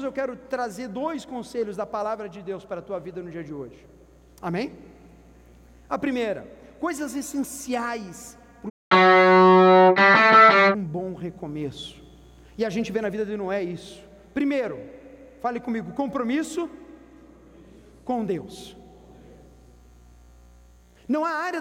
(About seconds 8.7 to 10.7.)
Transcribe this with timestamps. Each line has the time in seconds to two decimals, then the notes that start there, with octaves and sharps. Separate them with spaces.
8.92 F#3
9.98 G3
10.15 A3
10.32 A3
10.50 G3